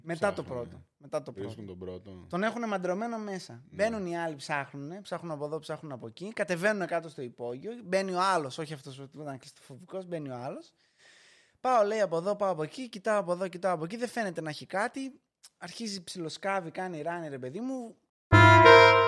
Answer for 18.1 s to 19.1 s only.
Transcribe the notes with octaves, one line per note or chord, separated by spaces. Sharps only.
G#2 E4 F4
A#4 C5